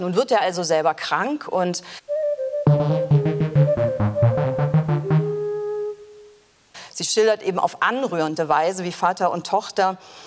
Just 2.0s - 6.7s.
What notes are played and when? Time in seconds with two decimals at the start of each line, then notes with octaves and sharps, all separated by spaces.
2.08 D5
2.15 D#5
2.23 D5
2.37 C5
2.52 D5
2.67 D3 D5
2.80 D3
2.88 D#3 C5
3.11 D3 G#4
3.25 D#3
3.40 D#3
3.51 A#4
3.55 D3 C5
3.66 D5
3.77 A#2 D5
3.88 C5
4.00 G#2
4.15 D5
4.22 A#2
4.29 C5
4.37 D3
4.44 C3
4.58 D3
4.74 D#3
4.88 D3 F4
5.03 G4
5.10 D#3
5.18 G#4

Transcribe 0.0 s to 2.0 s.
Nun wird er also selber krank und